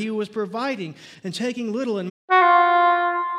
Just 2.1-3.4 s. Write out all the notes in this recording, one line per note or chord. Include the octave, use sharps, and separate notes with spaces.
F#4
F4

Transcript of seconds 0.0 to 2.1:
He was providing and taking little and